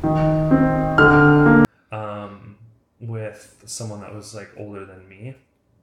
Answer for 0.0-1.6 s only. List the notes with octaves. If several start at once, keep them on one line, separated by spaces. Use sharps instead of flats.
D#3
C4
D3 F6
A#3